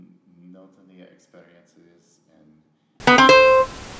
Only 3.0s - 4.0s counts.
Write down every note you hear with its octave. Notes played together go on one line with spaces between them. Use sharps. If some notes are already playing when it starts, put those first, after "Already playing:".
B3
C4
C5